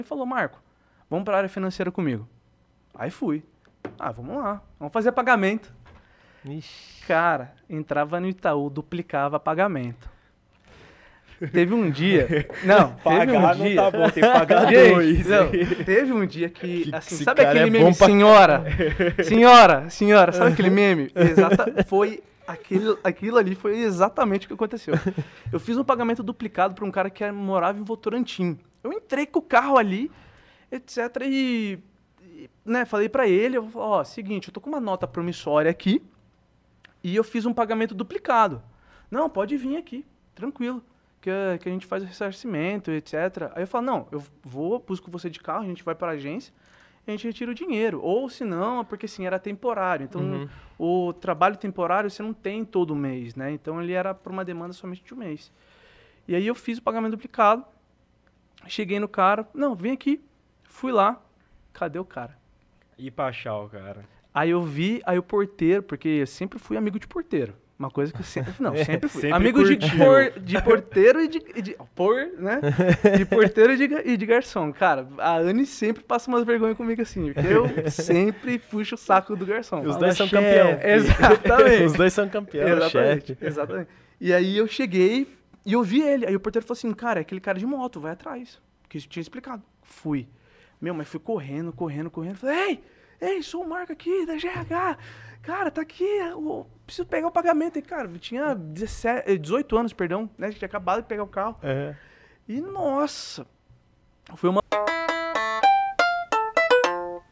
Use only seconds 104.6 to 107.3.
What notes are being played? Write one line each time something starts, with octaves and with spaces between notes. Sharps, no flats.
G#3
E4
E4
A3
G5
F5
A4
E5
B4
F3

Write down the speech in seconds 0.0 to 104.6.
falou, Marco, vamos pra área financeira comigo. Aí fui. Ah, vamos lá, vamos fazer pagamento. Ixi. Cara, entrava no Itaú, duplicava pagamento. Teve um dia. Não, teve Pagar um não dia. tá bom, tem que pagar Gente, dois. não, teve um dia que, Que assim, sabe aquele é meme, pra- senhora, senhora, senhora, sabe aquele meme? Exata, foi aquilo, aquilo ali foi exatamente o que aconteceu. Eu fiz um pagamento duplicado para um cara que morava em Votorantim. Eu entrei com o carro ali, etc, e, e, né, falei para ele, ó, seguinte, eu tô com uma nota promissória aqui e eu fiz um pagamento duplicado. Não, pode vir aqui, tranquilo. Que, a- que a gente faz o ressarcimento, etc. Aí eu falo, não, eu vou, busco você de carro, a gente vai para a agência, a gente retira o dinheiro. Ou se não, é porque assim, era temporário. Então, Uhum. o trabalho temporário você não tem todo mês, né? Então, ele era por uma demanda somente de um mês. E aí eu fiz o pagamento duplicado, cheguei no cara, não, vem aqui. Fui lá, cadê o cara? E Pachau, cara. Aí eu vi, aí o porteiro, porque eu sempre fui amigo de porteiro. Uma coisa que eu sempre. Não, sempre fui. Sempre amigo de, por- de porteiro e de, e de- Por, né? De porteiro e de, e de garçom. Cara, a Anne sempre passa umas vergonhas comigo assim, porque eu sempre puxo o saco do garçom. Os dois são chefe. campeão. Exatamente. Os dois são campeão, Exatamente, chefe. exatamente. E aí eu cheguei e eu vi ele. Aí o porteiro falou assim, cara, é aquele cara de moto, vai atrás. Que isso tinha explicado. Fui. Meu, mas fui correndo, correndo, correndo. Falei, ei, Ei, sou o Marco aqui da GH. Cara, tá aqui, eu preciso pegar o pagamento. E, cara, eu tinha 17, 18 anos, perdão, né? Tinha acabado de pegar o carro. É. E, nossa, foi uma